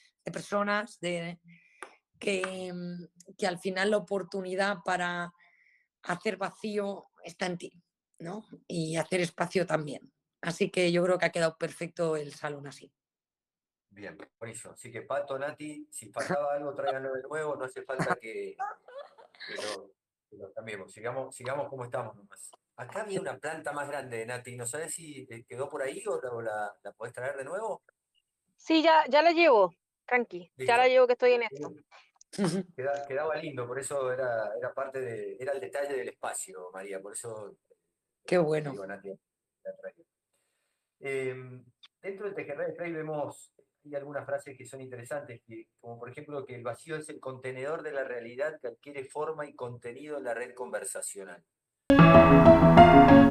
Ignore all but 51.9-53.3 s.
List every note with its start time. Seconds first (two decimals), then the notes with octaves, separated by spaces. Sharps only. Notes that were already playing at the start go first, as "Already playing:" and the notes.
Already playing: C#4 C#5
51.99 E3
52.14 E2 E4 E5
52.30 C#3
52.45 E2 E4 E5
52.62 E3
52.77 E2 F4 F5
52.93 C#3
53.08 A#2 C#4 C#5